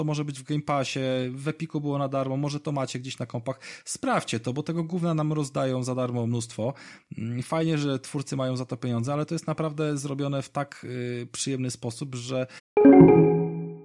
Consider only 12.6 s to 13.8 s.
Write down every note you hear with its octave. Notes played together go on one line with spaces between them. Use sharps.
G#4
C#4
F#4
E3
G#4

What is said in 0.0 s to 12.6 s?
może być w Game Passie, w Epiku było na darmo, może to macie gdzieś na kompach. Sprawdźcie to, bo tego gówna nam rozdają za darmo mnóstwo. Mm, fajnie, że twórcy mają za to pieniądze, ale to jest naprawdę zrobione w tak y, przyjemny sposób, że